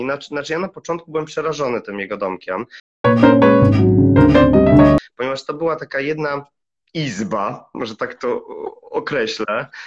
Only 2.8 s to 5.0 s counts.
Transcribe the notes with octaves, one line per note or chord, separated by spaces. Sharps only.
A#2 B4 C#5
C#4 A#4 C5
G#3 B4 C#5
G#1
F#3
C#3
D2 A#4 C5
C4 C5 D5
G3 D#5
E5
D2
C#5 D#5